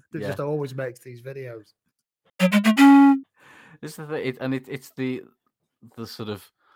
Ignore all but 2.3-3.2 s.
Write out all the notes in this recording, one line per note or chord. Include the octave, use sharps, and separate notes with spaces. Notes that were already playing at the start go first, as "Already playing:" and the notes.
F#3
G#3
A3
C#4